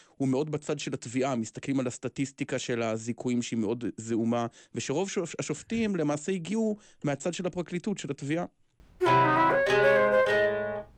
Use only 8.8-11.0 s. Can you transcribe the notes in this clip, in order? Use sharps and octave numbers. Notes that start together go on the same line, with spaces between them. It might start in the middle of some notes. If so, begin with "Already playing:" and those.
F#4
C3 D#3 F#3 E4
D#4
E4
C#5
C3 D#3 G#3 D#5
C#5
C5
C5
A2 E3 G#3 D#5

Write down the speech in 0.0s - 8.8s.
הוא מאוד בצד של התביעה, מסתכלים על הסטטיסטיקה של הזיכויים שהיא מאוד זעומה, ושרוב שופ- השופטים למעשה הגיעו מהצד של הפרקליטות, של התביעה.